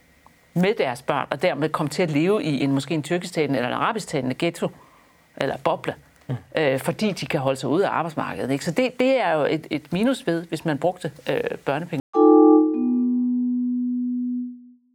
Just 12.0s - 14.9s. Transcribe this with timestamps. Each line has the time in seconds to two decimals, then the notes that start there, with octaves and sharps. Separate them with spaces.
12.13 D#4 F4 A4 G5 G#5 D6
12.74 B3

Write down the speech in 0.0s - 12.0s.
med deres børn, og dermed komme til at leve i en måske en tyrkisktalende eller en arabisktalende ghetto eller boble øh, fordi de kan holde sig ude af arbejdsmarkedet. Ikke? Så det, det er jo et, et minus ved, hvis man brugte øh, børnepenge.